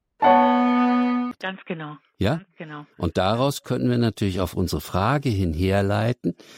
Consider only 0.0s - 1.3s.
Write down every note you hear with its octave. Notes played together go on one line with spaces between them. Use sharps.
B3 C#5 F#5 A5